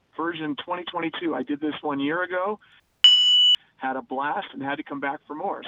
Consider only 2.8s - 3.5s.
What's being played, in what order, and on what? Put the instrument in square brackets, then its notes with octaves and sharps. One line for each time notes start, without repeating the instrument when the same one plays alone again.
[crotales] F#7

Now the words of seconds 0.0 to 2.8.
version 2022. I did this one year ago,